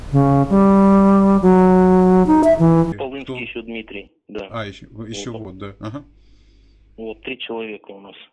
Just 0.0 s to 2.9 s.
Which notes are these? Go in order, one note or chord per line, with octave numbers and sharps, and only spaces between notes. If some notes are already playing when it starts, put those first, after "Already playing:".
C#3
G3
F#3
D#4
E5
E3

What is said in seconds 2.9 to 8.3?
Ну, Полынский Кто? еще Дмитрий, да. А, еще, еще вот, да. Ага. Вот три человека у нас,